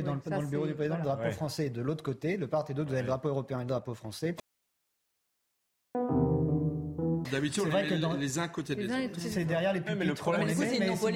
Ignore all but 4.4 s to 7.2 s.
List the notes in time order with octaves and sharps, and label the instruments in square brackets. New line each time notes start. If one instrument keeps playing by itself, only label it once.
[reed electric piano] B3
[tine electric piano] E2 D#3 [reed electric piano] C3
[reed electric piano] D3
[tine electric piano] E3 B3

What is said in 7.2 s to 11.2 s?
D'habitude, les, dans... les uns côté des autres. C'est derrière les pupitres. mais le problème,